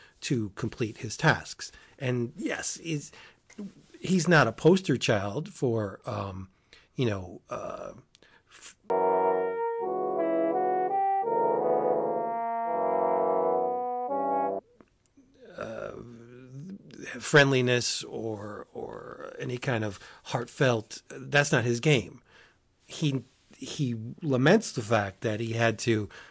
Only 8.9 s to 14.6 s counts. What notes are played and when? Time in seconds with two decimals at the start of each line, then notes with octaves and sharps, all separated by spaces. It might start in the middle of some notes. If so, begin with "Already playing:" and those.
Already playing: F#2 E3 A#4
9.81 C#2 C#3 E3 F#4
10.17 E4
10.53 F#4
10.89 G4
11.24 D2 C#3 E3 A#4
11.59 B3
11.96 A#3
12.67 E3
12.72 F#2
13.38 B3
14.09 G2 E3 C#4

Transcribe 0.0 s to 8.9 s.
to complete his tasks. And yes, is he's not a poster child for um, you know uh,